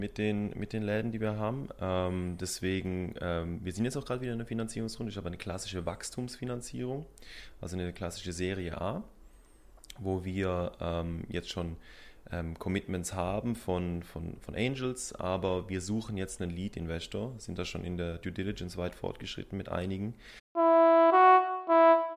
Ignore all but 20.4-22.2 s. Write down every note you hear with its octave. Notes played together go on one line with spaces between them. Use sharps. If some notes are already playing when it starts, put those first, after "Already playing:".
E4
F#4
E4